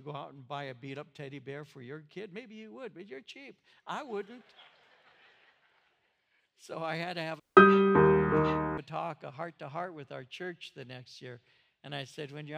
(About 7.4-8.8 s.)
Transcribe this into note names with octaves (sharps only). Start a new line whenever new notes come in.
G3 D#6 G6
D#2
D#3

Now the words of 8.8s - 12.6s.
a talk, a heart to heart with our church the next year. And I said, when you're